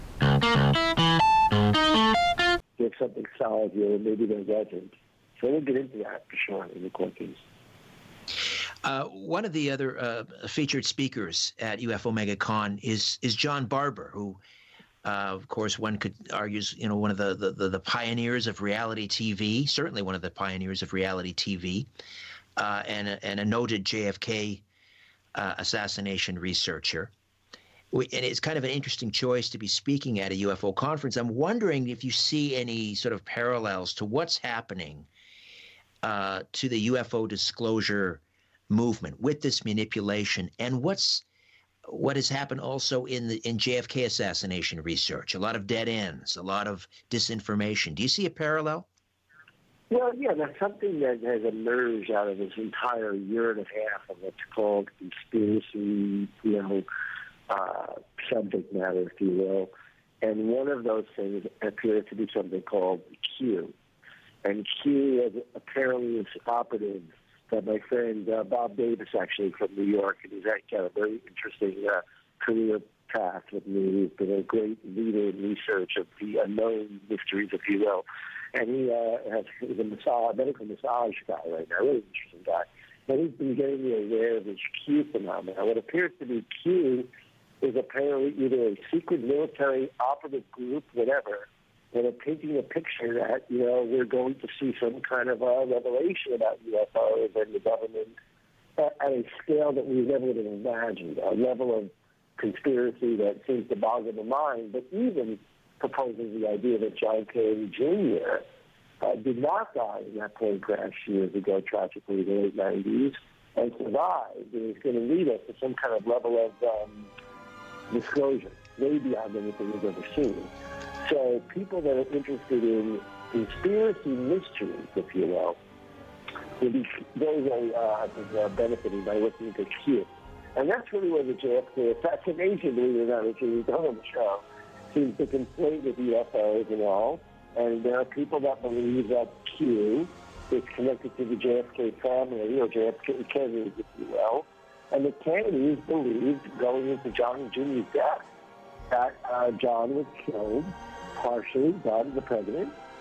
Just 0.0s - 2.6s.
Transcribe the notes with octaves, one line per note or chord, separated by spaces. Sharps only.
C#2
A#3
C#2
E4
E3
A5
G#2
D#4
A3
F5
F4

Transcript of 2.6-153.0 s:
there's something solid here, and maybe there wasn't. So we'll get into that for sure in the case. Uh, one of the other uh, featured speakers at UFO MegaCon is is John Barbour, who, uh, of course, one could argue you know one of the, the, the, pioneers of reality TV, certainly one of the pioneers of reality TV, uh, and a, and a noted JFK uh, assassination researcher. We, and it's kind of an interesting choice to be speaking at a UFO conference. I'm wondering if you see any sort of parallels to what's happening uh, to the UFO disclosure movement with this manipulation and what's what has happened also in the in JFK assassination research a lot of dead ends a lot of disinformation. Do you see a parallel? Well yeah that's something that has emerged out of this entire year and a half of what's called conspiracy you know uh, subject matter if you will. And one of those things appears to be something called Q. And Q is apparently is operative that my friend uh, Bob Davis, actually from New York, and he's got a very interesting uh, career path with me. He's been a great leader in research of the unknown mysteries, if you will. And he uh, has, he's a massage, medical massage guy right now, really interesting guy. And he's been getting me aware of this Q phenomenon. What appears to be Q is apparently either a secret military operative group, whatever, and are painting a picture that, you know, we're going to see some kind of a revelation about UFOs and the government at, a scale that we never would have imagined, a level of conspiracy that seems to boggle the mind, but even proposes the idea that John Kennedy Jr. Uh, did not die in that plane crash years ago, tragically, in the late 90s, and survived, is going to lead us to some kind of level of um, disclosure, way beyond anything we've ever seen. So people that are interested in conspiracy mysteries, if you will, will be very, very, uh, uh, benefiting by listening to Q. And that's really where the JFK assassination, believe it or not, which done on the show, seems to conflate with UFOs and all. And there are people that believe that Q is connected to the JFK family, or JFK Kennedy, if you will. And the Kennedys believed, going into John Jr.'s death, that uh, John was killed partially by the president